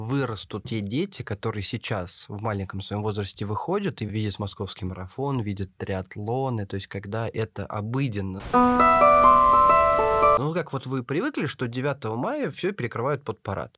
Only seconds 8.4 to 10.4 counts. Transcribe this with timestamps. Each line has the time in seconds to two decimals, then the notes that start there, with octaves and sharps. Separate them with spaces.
8.54 B3
8.79 E5
9.01 D5
9.24 C6
9.53 E6
9.69 E5
9.98 A4
10.22 D5